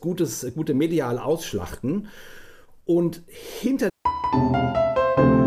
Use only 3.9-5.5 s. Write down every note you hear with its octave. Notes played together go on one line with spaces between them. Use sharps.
B5
B5
E1 E2 C3 A5
F5
E5
C5
D2 C3 F3 A3 C4 C5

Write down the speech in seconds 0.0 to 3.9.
Gutes, gute Medial ausschlachten. Und hinter